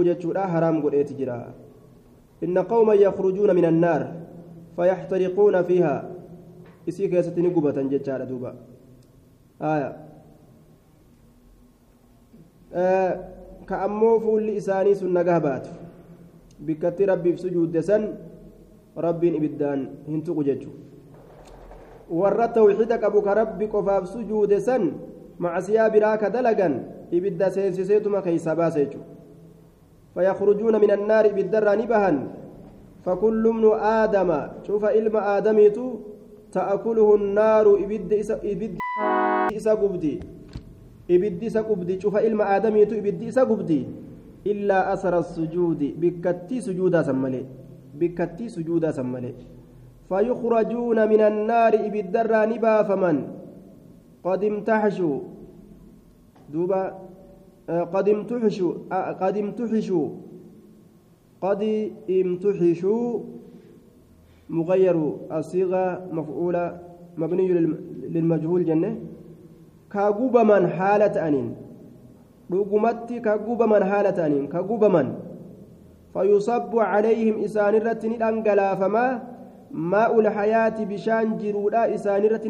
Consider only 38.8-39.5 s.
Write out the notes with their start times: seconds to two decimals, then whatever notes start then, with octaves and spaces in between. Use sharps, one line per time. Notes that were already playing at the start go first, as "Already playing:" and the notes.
Already playing: B5
38.98 G#3 B3 D#4 F#4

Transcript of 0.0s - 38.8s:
jechuudha haraam godheeti jira inna qawman yakhrujuuna min annaar fayaxtariquuna fiihaa isii keessatti ni gubatan jechaadha duuba ka ammoo fuulli isaanii sun nagaa baatu bikkatti rabbiif sujuudde san rabbiin ibiddaan hin tuqu jechu warra tawxiida qabu ka rabbi qofaaf sujuude san macsiyaa biraa ka dalagan ibidda seensiseetuma keeysa baasa jechu فيخرجون من النار بالدر نبها فكل ابن آدم شوف علم آدميتو تأكله النار إبد إسا إبد